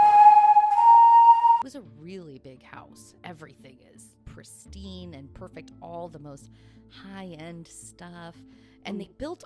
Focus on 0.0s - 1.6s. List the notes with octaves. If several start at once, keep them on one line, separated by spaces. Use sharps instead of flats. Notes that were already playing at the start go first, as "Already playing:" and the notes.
Already playing: G#5
G#5
A#5